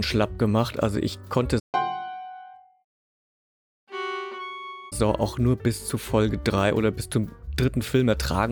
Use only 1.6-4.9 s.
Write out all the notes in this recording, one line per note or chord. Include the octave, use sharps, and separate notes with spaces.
F#5 G5 C6
F#4 G4
C#6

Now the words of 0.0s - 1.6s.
schlapp gemacht. Also ich konnte